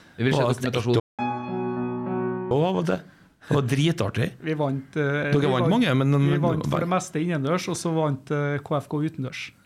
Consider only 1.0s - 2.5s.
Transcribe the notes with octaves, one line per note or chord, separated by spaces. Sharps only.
B2 G#5
F#3
B2
F#3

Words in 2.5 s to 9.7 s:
dokumentasjon. Det var dritartig. Vi vant, eh, Dere vi vant mange, men- Vi vant for det meste innendørs, og så vant eh, KFK utendørs.